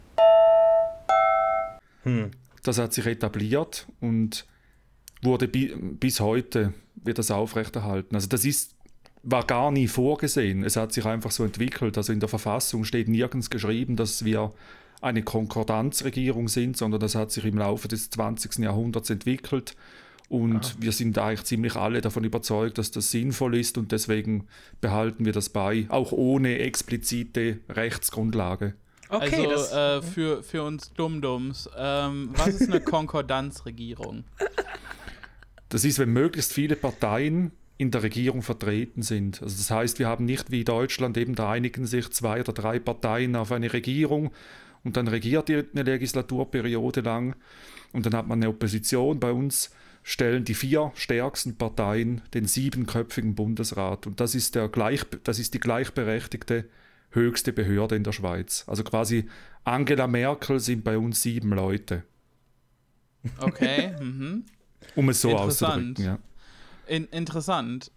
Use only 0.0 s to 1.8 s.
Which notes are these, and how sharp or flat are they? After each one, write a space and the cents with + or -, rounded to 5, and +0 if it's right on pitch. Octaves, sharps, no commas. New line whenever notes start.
E5 +0 A5 +0
E5 +0 G5 -45 E6 +0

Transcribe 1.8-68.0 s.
Hm. Das hat sich etabliert und wurde bi bis heute wird das aufrechterhalten. Also das ist war gar nie vorgesehen. Es hat sich einfach so entwickelt. Also in der Verfassung steht nirgends geschrieben, dass wir eine Konkordanzregierung sind, sondern das hat sich im Laufe des 20. Jahrhunderts entwickelt. Und ah. wir sind eigentlich ziemlich alle davon überzeugt, dass das sinnvoll ist und deswegen behalten wir das bei, auch ohne explizite Rechtsgrundlage. Okay, also äh, für, für uns Dummdums, ähm, was ist eine Konkordanzregierung? Das ist, wenn möglichst viele Parteien in der Regierung vertreten sind. Also das heißt, wir haben nicht wie Deutschland eben, da einigen sich zwei oder drei Parteien auf eine Regierung und dann regiert die eine Legislaturperiode lang und dann hat man eine Opposition. Bei uns stellen die vier stärksten Parteien den siebenköpfigen Bundesrat und das ist, der gleich, das ist die gleichberechtigte höchste Behörde in der Schweiz. Also quasi Angela Merkel sind bei uns sieben Leute. Okay. mhm. Um es so auszudrücken, ja. In, interessant.